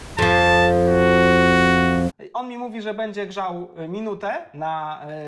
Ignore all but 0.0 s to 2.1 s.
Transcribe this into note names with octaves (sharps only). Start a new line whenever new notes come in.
F2 F3 A5
F#4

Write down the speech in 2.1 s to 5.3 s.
On mi mówi, że będzie grzał y, minutę na